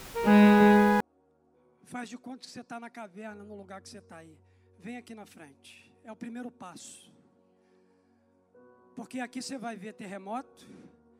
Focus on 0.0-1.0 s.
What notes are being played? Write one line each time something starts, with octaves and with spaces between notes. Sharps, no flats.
A#4
G#3 G#4 B4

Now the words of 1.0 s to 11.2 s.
Faz de conta que você está na caverna, no lugar que você está aí. Vem aqui na frente. É o primeiro passo. Porque aqui você vai ver terremoto,